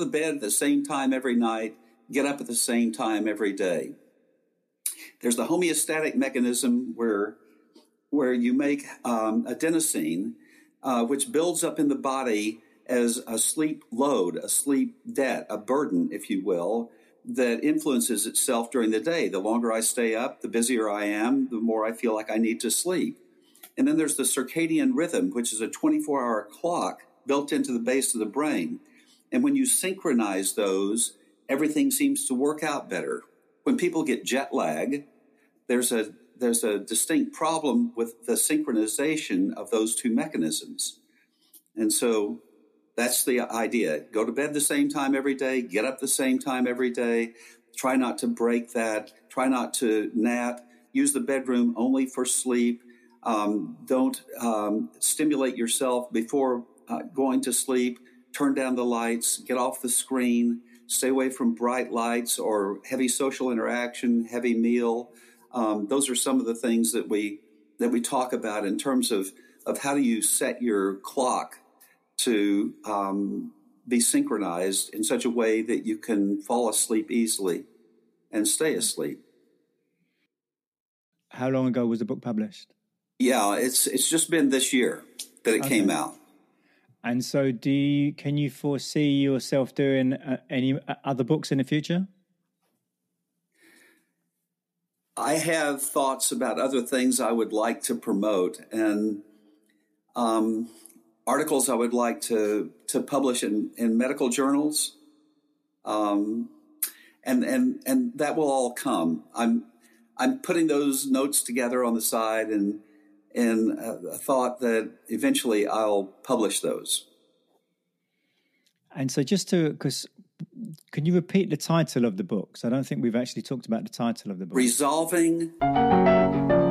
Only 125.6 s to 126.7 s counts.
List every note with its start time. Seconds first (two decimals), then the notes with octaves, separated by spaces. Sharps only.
125.61 C#3 F5
125.76 A#3 F#5
125.90 F#3 G5
126.05 A#3 E5
126.20 C#3
126.34 C#3
126.50 F3 D5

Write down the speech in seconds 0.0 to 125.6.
bed at the same time every night, get up at the same time every day. There's the homeostatic mechanism where where you make um, adenosine, uh, which builds up in the body as a sleep load, a sleep debt, a burden, if you will, that influences itself during the day. The longer I stay up, the busier I am, the more I feel like I need to sleep. And then there's the circadian rhythm, which is a 24 hour clock built into the base of the brain. And when you synchronize those, everything seems to work out better. When people get jet lag, there's a there's a distinct problem with the synchronization of those two mechanisms. And so that's the idea. Go to bed the same time every day, get up the same time every day. Try not to break that. Try not to nap. Use the bedroom only for sleep. Um, don't um, stimulate yourself before uh, going to sleep. Turn down the lights. Get off the screen. Stay away from bright lights or heavy social interaction, heavy meal. Um, those are some of the things that we that we talk about in terms of of how do you set your clock to um, be synchronized in such a way that you can fall asleep easily and stay asleep. How long ago was the book published? Yeah, it's it's just been this year that it okay. came out. And so, do you, can you foresee yourself doing uh, any uh, other books in the future? I have thoughts about other things I would like to promote, and um, articles I would like to to publish in, in medical journals, um, and and and that will all come. I'm I'm putting those notes together on the side, and and a, thought that eventually I'll publish those. And so, just to because. Can you repeat the title of the book? So I don't think we've actually talked about the title of the book. Resolving